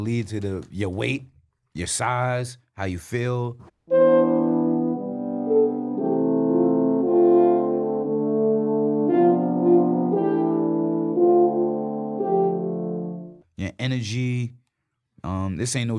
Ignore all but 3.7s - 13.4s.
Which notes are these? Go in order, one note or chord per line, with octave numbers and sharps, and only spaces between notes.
E3 B3 D4 C5
C3 G3 B3 D4
A4
C3 E3 A3 C4 G4
F4
D3 A3 C4 F4
D3 A3 D4
C3 F3 B3 D4 F4
F4
E3 A3 D4 G4
D3 A3 C4 F4
D3 F3 A3 G4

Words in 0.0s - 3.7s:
lead to the your weight, your size, how you feel,